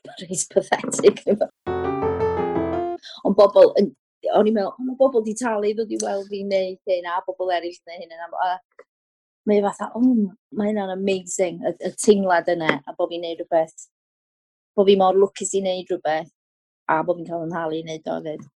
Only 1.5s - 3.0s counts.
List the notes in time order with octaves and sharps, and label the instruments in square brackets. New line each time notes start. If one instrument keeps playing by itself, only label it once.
[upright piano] F1 F#4
C#3 G4
F1 A4
F1 A4
F2 G#4
F1 E4
F4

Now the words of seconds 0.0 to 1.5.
rhaid pathetic.